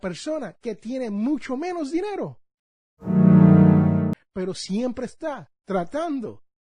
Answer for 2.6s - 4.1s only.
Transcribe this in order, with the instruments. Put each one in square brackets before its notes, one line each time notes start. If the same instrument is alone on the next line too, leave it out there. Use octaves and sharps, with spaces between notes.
[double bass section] G2 D#3 F#3 A3